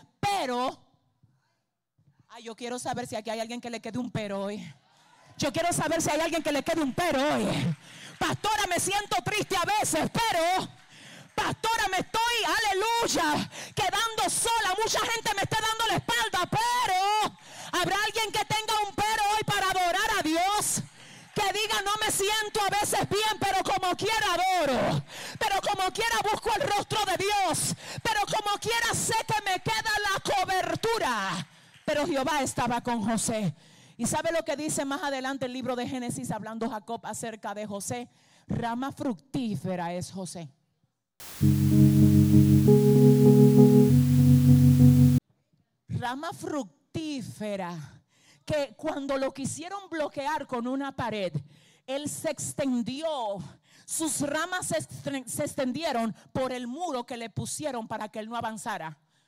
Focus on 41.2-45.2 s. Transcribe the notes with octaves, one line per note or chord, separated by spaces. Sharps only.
F#2 C#3 G#3 D#4
F#2 C#3 G#3 D#4
F#2 C#3 G#3 D#4
F#2 C#3 G#3 D#4
C#3 G#3 B3 G#4
C#3 G#3 B3 G#4
C#3 G#3 B3 G#4
C#3 G#3 B3 G#4
F#2 C#3 B3
F#2 C#3 B3
F#2 C#3 B3
F#2 C#3 B3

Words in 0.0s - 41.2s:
Pero, ay, yo quiero saber si aquí hay alguien que le quede un pero hoy. Yo quiero saber si hay alguien que le quede un pero hoy. Pastora, me siento triste a veces, pero pastora, me estoy, aleluya, quedando sola. Mucha gente me está dando la espalda, pero habrá alguien que tenga un pero hoy para adorar a Dios. Diga, no me siento a veces bien, pero como quiera adoro. Pero como quiera busco el rostro de Dios. Pero como quiera sé que me queda la cobertura. Pero Jehová estaba con José. ¿Y sabe lo que dice más adelante el libro de Génesis hablando Jacob acerca de José? Rama fructífera es José.